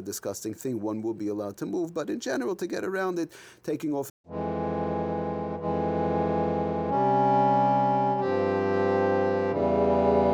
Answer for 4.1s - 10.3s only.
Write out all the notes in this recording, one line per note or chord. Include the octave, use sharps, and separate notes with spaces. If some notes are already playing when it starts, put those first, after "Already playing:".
F2 E3 G#3
F2 E3 G#3
C3 G3 C#4
G2 F3 C4 G4
E2 C#3 E3 G3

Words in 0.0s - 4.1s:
a disgusting thing. One will be allowed to move, but in general to get around it, taking off